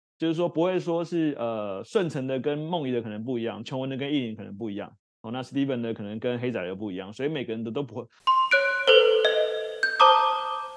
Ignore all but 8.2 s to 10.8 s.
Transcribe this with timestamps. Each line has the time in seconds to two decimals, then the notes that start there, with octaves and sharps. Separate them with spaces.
8.27 C6
8.51 C#5 F#6 D7
8.87 A4 B4 C5
9.25 D#5
9.83 G6
10.00 C5 A5 A#5 D6 D#6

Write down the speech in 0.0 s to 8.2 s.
就是说不会说是呃顺成的跟梦怡的可能不一样，琼文的跟艺林可能不一样。哦，那 Steven 呢，可能跟黑仔又不一样，所以每个人的都不会